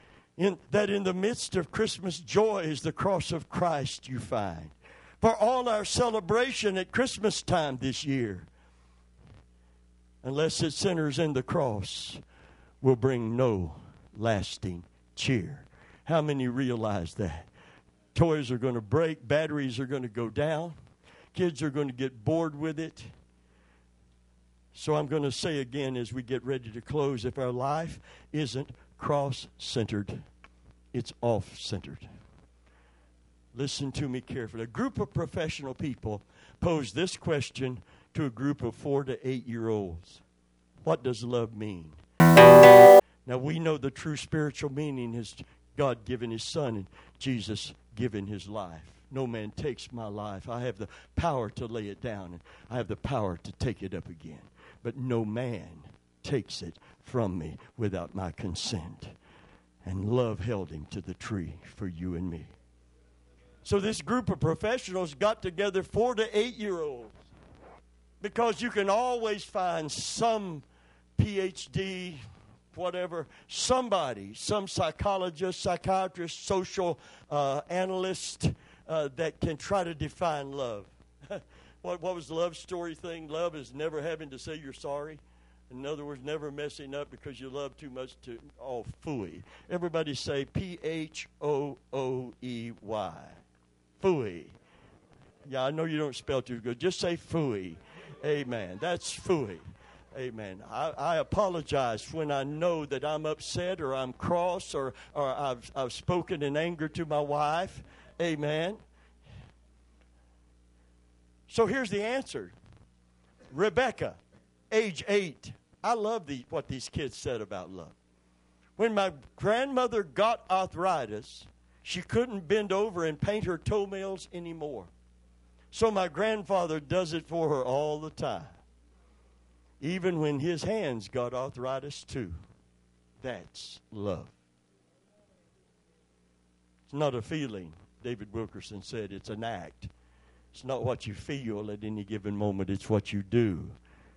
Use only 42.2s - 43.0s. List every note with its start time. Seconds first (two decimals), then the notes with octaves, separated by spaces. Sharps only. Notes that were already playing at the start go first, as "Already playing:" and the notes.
Already playing: E2
42.37 B2 G3
42.63 B3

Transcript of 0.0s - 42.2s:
In, that in the midst of Christmas joy is the cross of Christ you find for all our celebration at Christmas time this year. Unless it centers in the cross, will bring no lasting cheer. How many realize that? Toys are going to break, batteries are going to go down, kids are going to get bored with it. So I'm going to say again as we get ready to close if our life isn't cross centered, it's off centered. Listen to me carefully. A group of professional people posed this question to a group of four to eight year olds What does love mean?